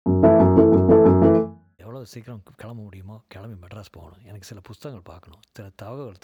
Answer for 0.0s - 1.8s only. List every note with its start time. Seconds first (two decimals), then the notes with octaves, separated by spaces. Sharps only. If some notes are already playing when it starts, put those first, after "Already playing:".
0.06 F#2
0.23 E3 A3 E4 A4
0.39 F#2
0.56 E3 A3 E4 A4
0.72 F#2
0.89 E3 A3 E4 A4
1.05 F#2
1.22 E3 A3